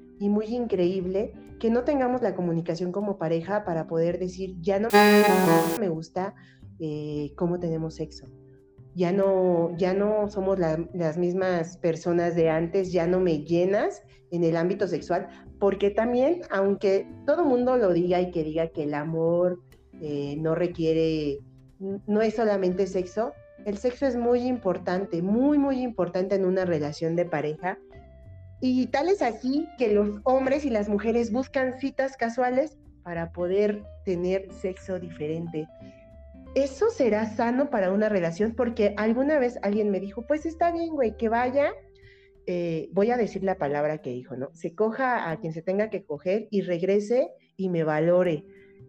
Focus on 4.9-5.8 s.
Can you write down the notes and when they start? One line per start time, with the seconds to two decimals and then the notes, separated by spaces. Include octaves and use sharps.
4.93 G#3
5.23 G#3
5.28 F#3
5.46 E3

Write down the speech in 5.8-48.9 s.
me gusta eh, cómo tenemos sexo. Ya no, ya no somos las mismas personas de antes, ya no me llenas en el ámbito sexual, porque también, aunque todo mundo lo diga y que diga que el amor eh, no requiere, no es solamente sexo, el sexo es muy importante, muy, muy importante en una relación de pareja y tal es así que los hombres y las mujeres buscan citas casuales para poder tener sexo diferente. ¿Eso será sano para una relación? Porque alguna vez alguien me dijo, pues está bien, güey, que vaya, eh, voy a decir la palabra que dijo, ¿no? Se coja a quien se tenga que coger y regrese y me valore.